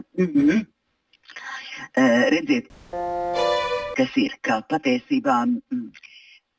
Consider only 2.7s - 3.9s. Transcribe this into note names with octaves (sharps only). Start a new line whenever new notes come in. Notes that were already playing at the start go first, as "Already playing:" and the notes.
F3
B4 D5